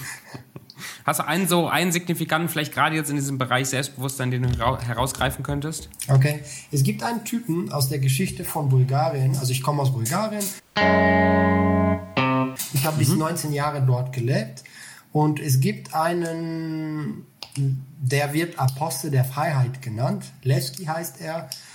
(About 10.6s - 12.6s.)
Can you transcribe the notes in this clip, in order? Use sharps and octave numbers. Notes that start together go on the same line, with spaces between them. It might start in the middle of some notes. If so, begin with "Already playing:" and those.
F#2 G#3
C3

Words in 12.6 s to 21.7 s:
Ich habe mhm. bis 19 Jahre dort gelebt. Und es gibt einen, der wird Apostel der Freiheit genannt. Levski heißt er.